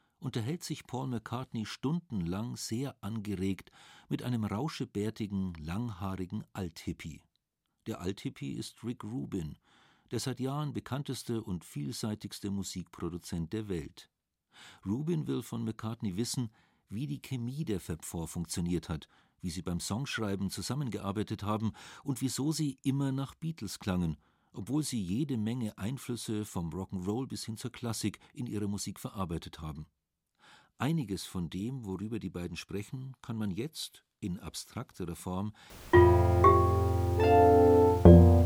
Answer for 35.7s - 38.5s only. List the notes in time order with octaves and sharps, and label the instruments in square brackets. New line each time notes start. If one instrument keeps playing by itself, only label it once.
[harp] F2 A2 F3 [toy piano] F4
[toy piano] G4
[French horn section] C4 D4 A4 [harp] F5 A5
[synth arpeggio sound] F2 [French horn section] A#2 B3 [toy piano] D5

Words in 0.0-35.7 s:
unterhält sich Paul McCartney stundenlang sehr angeregt mit einem rauschebärtigen, langhaarigen Althippie. Der Althippie ist Rick Rubin, der seit Jahren bekannteste und vielseitigste Musikproduzent der Welt. Rubin will von McCartney wissen, wie die Chemie der Fab Four funktioniert hat, wie sie beim Songschreiben zusammengearbeitet haben und wieso sie immer nach Beatles klangen, obwohl sie jede Menge Einflüsse vom Rock'n'Roll bis hin zur Klassik in ihrer Musik verarbeitet haben. Einiges von dem, worüber die beiden sprechen, kann man jetzt in abstrakterer Form